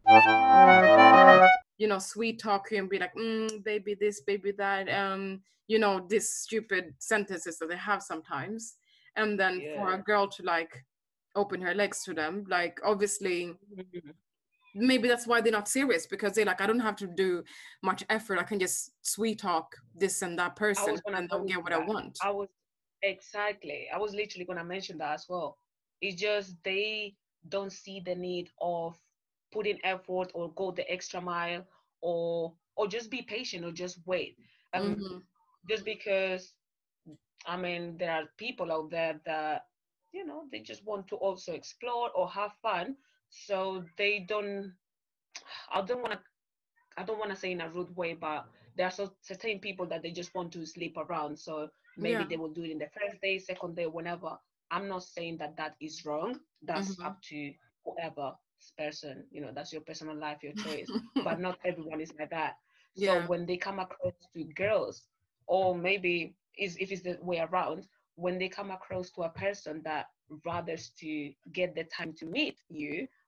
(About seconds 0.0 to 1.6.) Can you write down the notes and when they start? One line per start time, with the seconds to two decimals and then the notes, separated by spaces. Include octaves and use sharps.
0.07 A2 G5
0.16 A5
0.22 A2 G5
0.37 C4
0.52 F#3
0.66 A2 F#5
0.81 A2 D#5
0.97 C4 D5
1.12 F#3 D#5
1.26 D2 D#5
1.41 F#5